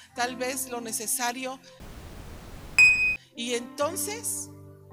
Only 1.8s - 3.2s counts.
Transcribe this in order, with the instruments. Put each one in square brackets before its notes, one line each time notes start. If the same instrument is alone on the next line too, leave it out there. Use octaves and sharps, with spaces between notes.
[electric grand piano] D#7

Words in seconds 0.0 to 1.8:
tal vez lo necesario.